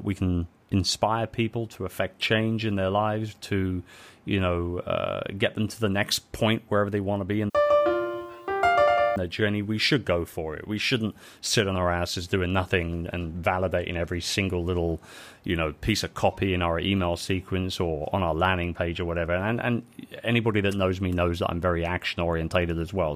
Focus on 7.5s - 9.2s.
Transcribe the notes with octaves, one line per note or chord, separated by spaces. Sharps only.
D5
D5
F4
G4
F5
D5
F5
D5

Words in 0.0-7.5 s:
we can inspire people to affect change in their lives to you know, uh, get them to the next point wherever they want to be in